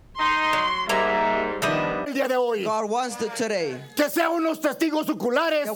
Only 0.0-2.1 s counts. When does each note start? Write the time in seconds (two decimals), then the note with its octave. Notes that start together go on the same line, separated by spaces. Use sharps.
0.19 D#4 C6
0.53 F#3
0.89 G#2 G3 A#3 E5 A#5
1.62 D#3 F3 G3 B3 D4 D#5 E5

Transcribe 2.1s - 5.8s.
el día de hoy God wants to today. que sean unos testigos oculares, That